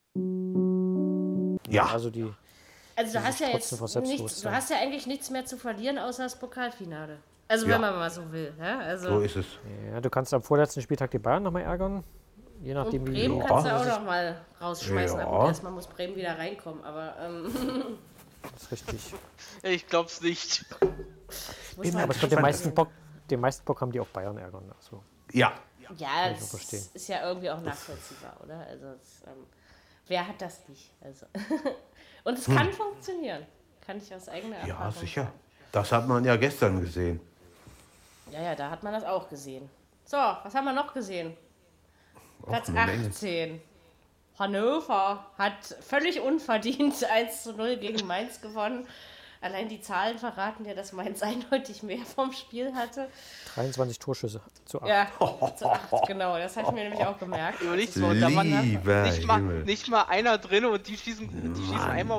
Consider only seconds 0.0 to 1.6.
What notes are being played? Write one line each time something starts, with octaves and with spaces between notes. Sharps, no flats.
F#3
F#3
D4
F#3